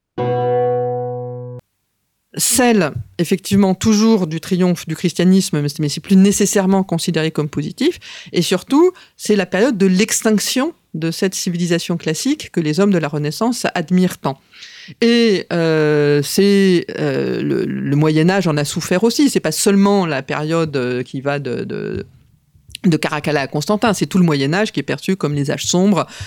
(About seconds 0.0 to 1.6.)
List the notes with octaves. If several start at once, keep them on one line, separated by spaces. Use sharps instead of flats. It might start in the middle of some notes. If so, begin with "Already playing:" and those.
B2 B3 F#4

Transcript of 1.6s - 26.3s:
celle, effectivement, toujours du triomphe du christianisme, mais c'est plus nécessairement considéré comme positif. Et surtout, c'est la période de l'extinction de cette civilisation classique que les hommes de la Renaissance admirent tant. Et euh, euh, le, Moyen Âge en a souffert aussi. C'est pas seulement la période euh, qui va de, Caracalla à Constantin, c'est tout le Moyen Âge qui est perçu comme les âges sombres,